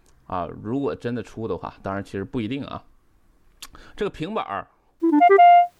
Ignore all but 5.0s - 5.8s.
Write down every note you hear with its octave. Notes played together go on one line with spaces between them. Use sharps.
E4
D4
F5
G4
F5